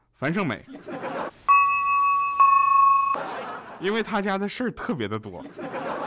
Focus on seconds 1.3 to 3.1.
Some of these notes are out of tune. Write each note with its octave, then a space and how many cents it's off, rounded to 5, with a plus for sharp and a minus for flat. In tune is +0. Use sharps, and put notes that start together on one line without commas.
C#6 +25
C#6 -15